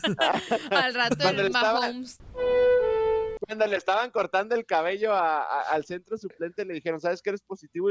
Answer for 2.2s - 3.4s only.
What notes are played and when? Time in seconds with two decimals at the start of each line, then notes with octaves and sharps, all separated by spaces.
2.35 A2 G#3 B3 B4
2.80 A4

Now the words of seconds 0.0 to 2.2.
Al rato cuando el le, estaban, Mahomes.